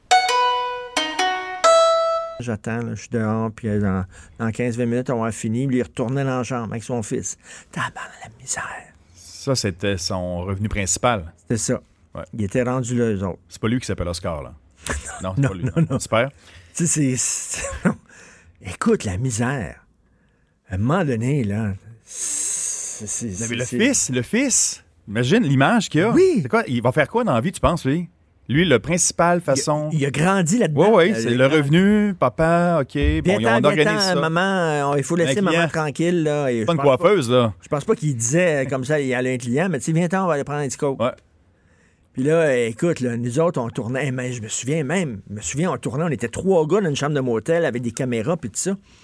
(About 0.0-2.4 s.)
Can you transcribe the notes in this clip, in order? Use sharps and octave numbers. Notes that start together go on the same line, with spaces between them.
F#5
B4
D#4
F#4
E5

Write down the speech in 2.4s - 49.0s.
j'attends, je suis dehors, puis euh, dans, dans 15-20 minutes, on va fini, puis il retournait dans la chambre avec son fils. Tabarnak, la misère. Ça, c'était son revenu principal. C'était ça. Ouais. Il était rendu là, eux autres. C'est pas lui qui s'appelle Oscar, là. Non, c'est Non, pas lui. non, non. Super. Tu sais. Écoute, la misère. À un moment donné, là, c'est... c'est- Mais le fils, le fils, imagine l'image qu'il a. Oui. C'est quoi? Il va faire quoi dans la vie, tu penses, lui? Lui, le principal façon. Il a grandi là-dedans. Oui, oui, Euh, c'est il le revenu, papa, OK, bon, on organise ça. maman, euh, il faut laisser maman tranquille. Là, et Pas une coiffeuse, là. Je pense pas qu'il disait comme ça, il y a un client, mais tu sais, viens-t'en, on va aller prendre un petit coke. Ouais. Puis là, euh, écoute, là, nous autres, on tournait, hey, mais je me souviens même, je me souviens, on tournait, on était trois gars dans une chambre de motel avec des caméras puis tout ça.